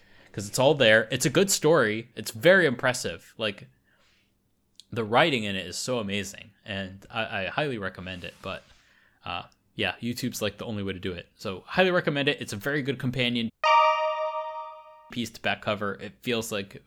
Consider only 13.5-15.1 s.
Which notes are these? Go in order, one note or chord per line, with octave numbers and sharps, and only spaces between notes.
D#5 A#5 D6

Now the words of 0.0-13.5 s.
because it's all there. It's a good story. It's very impressive. Like the writing in it is so amazing, and I, I highly recommend it. But uh, yeah, YouTube's like the only way to do it. So highly recommend it. It's a very good companion